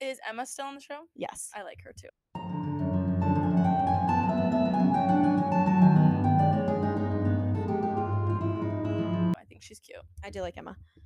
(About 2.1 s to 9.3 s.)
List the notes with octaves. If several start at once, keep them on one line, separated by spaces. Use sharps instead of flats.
F3 A#5
D3
D3
F#2
F3
F#2
D3 A5
F3
G#5
F#2
F#5
F#2 G5
F#2
G#5
F3
B3 A5
F#3
E5
B3
B3 E5
F#3
G#5
C#3
F#3 G5
D4 F#5
F#3 G#5
F#3 G#5
F#3 A5
F#3 A5
D#3 G#5
B3
G2
D#3 G5
G#3 D5
G#3 C#5
G2 G#4
G#3 D#4
B3 D#4
G2
B3
B3
G#3 A4
G#3 G4
G#3 G4
G#2 F4
G#2
G#2 F4
F3 E4
G#3
D#4
G#2
G#3 E4
F3
F3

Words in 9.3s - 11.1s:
I think she's cute. I do like Emma.